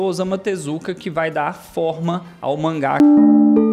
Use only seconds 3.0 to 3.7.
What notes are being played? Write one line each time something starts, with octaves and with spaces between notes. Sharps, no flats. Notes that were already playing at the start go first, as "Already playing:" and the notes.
Already playing: D4
A3
A4